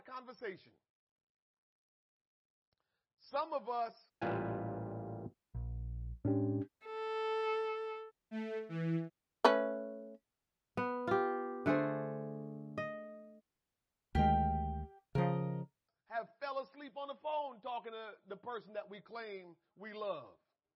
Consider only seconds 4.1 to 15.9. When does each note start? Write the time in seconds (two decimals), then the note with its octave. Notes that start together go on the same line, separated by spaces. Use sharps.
4.22 A1 A#2 G3 F4 B4 G#5
5.55 A#1
6.25 A2 G#3 C#4 D4 G4
6.85 A4
8.31 A3
8.69 E3
9.44 A3 C#4 B4
10.77 B3
11.07 F4 G4
11.66 D3 A3 G#4 C5
12.78 D#5
14.15 D2 D#3 G#3 G4 G5 F6
15.15 C#3 F3 A#4 D#5